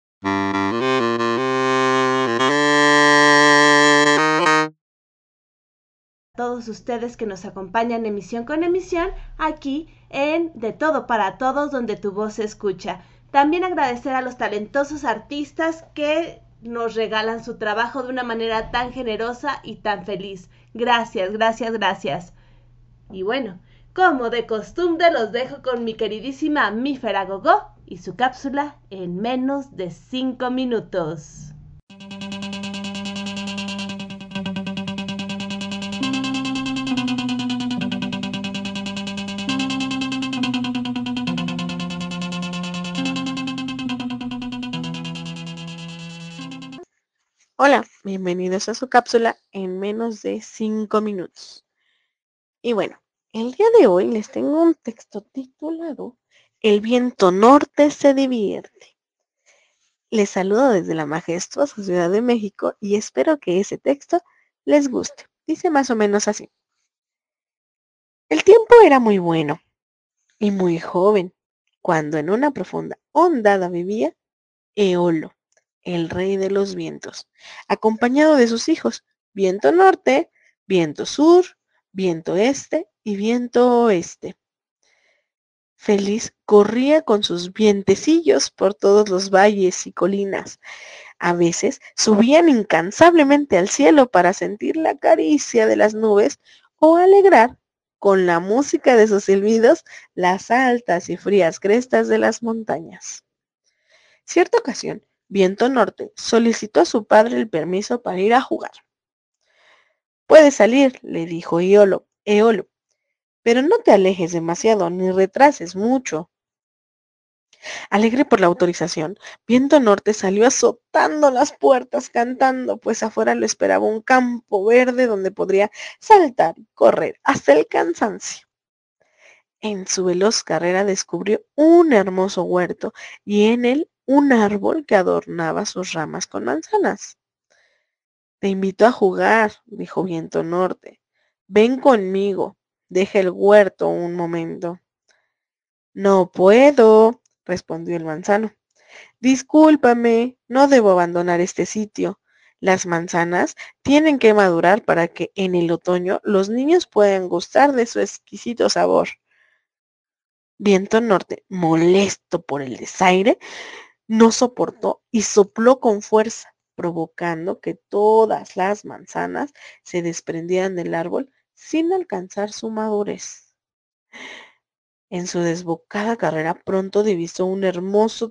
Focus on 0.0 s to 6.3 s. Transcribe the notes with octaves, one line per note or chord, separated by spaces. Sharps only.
G2
G2
A#2
C3
A#2
A#2
C3
A#2
C3
D3
D3
D#3
F3
D#3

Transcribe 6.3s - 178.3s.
todos ustedes que nos acompañan emisión con emisión aquí en De Todo para Todos, donde tu voz se escucha. También agradecer a los talentosos artistas que nos regalan su trabajo de una manera tan generosa y tan feliz. Gracias, gracias, gracias. Y bueno, como de costumbre los dejo con mi queridísima Mífera Gogó y su cápsula en menos de cinco minutos. Bienvenidos a su cápsula en menos de 5 minutos. Y bueno, el día de hoy les tengo un texto titulado El viento norte se divierte. Les saludo desde la majestuosa Ciudad de México y espero que ese texto les guste. Dice más o menos así. El tiempo era muy bueno y muy joven cuando en una profunda hondada vivía Eolo el rey de los vientos, acompañado de sus hijos, viento norte, viento sur, viento este y viento oeste. Feliz corría con sus vientecillos por todos los valles y colinas. A veces subían incansablemente al cielo para sentir la caricia de las nubes o alegrar con la música de sus silbidos las altas y frías crestas de las montañas. Cierta ocasión, Viento Norte solicitó a su padre el permiso para ir a jugar. Puedes salir, le dijo Eolo, Eolo, pero no te alejes demasiado ni retrases mucho. Alegre por la autorización, Viento Norte salió azotando las puertas cantando, pues afuera lo esperaba un campo verde donde podría saltar y correr hasta el cansancio. En su veloz carrera descubrió un hermoso huerto y en él un árbol que adornaba sus ramas con manzanas. Te invito a jugar, dijo Viento Norte. Ven conmigo, deja el huerto un momento. No puedo, respondió el manzano. Discúlpame, no debo abandonar este sitio. Las manzanas tienen que madurar para que en el otoño los niños puedan gustar de su exquisito sabor. Viento Norte, molesto por el desaire, no soportó y sopló con fuerza, provocando que todas las manzanas se desprendieran del árbol sin alcanzar su madurez. En su desbocada carrera pronto divisó un hermoso